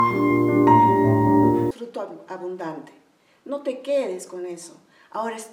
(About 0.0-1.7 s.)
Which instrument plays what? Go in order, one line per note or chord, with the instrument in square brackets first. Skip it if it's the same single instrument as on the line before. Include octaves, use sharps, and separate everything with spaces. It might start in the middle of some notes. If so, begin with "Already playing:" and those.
Already playing: [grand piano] A#2 C6
G3 D4
A#2
G3 D4
A2 A#5
G3 D4
A2
G3 D4
A#2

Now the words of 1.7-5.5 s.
fruto abundante. No te quedes con eso. Ahora es